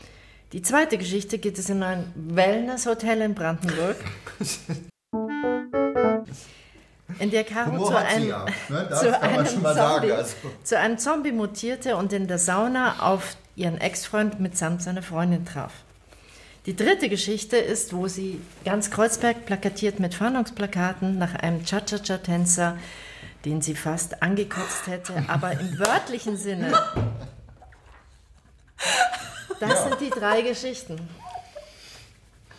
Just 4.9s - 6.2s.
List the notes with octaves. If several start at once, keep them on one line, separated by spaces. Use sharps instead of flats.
A3
D4
B3
C#4 A4
B3 A4
A3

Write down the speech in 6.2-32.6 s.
in der Caro Humor zu einem, ja, ne? Zu einem Zombie, sagen, also. zu einem Zombie mutierte und in der Sauna auf ihren Ex-Freund mitsamt seiner Freundin traf. Die dritte Geschichte ist, wo sie ganz Kreuzberg plakatiert mit Fahndungsplakaten nach einem Cha-Cha-Cha-Tänzer, den sie fast angekotzt hätte, aber im wörtlichen Sinne. Das sind die drei Geschichten.